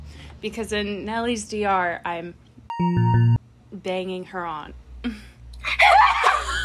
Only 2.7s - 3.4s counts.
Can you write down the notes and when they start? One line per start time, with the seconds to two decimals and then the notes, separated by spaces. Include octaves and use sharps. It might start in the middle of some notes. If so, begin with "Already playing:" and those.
Already playing: A#5
2.80 F3
2.97 A#2
3.14 A#2